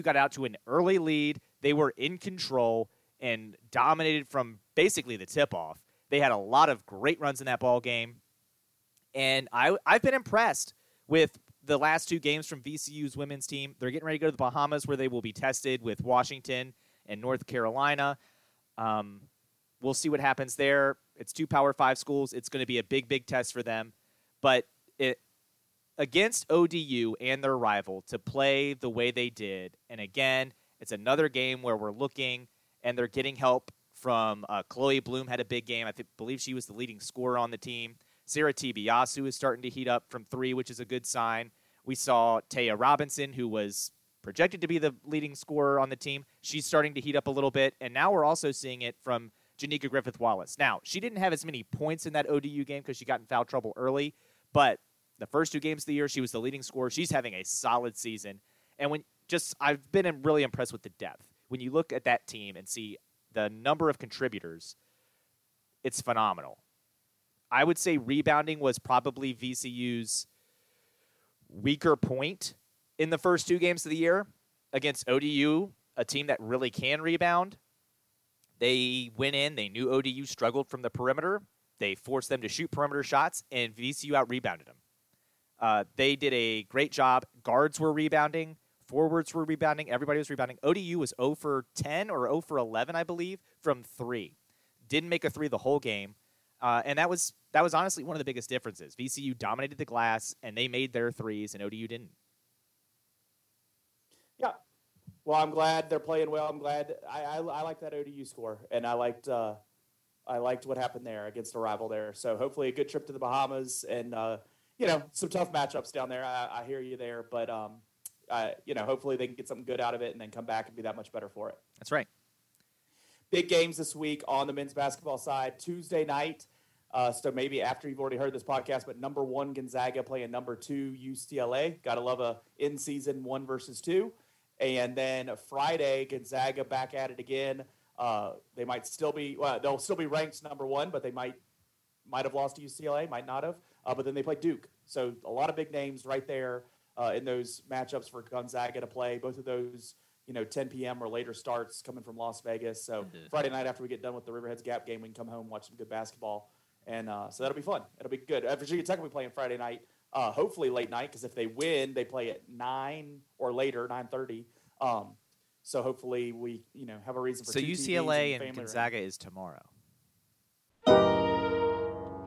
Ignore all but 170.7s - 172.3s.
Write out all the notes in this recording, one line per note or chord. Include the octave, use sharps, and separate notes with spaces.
C#2 F#2 A2 G4 A#4 B4 D#5 F#5